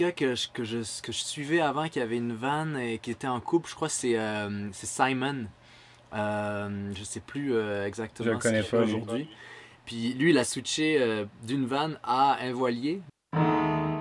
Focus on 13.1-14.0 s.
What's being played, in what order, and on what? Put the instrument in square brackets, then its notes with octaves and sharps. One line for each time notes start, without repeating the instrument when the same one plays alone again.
[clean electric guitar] D#2 B5 [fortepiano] D3 D#3 [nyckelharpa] G#3 A3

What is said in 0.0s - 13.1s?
gars que je, que, je, que je suivais avant qui avait une vanne et qui était en couple. Je crois que c'est euh, c'est Simon. Euh, je sais plus euh, exactement Je le ce qu'il connais fait pas, aujourd'hui. Puis lui, il a switché euh, d'une vanne à un voilier.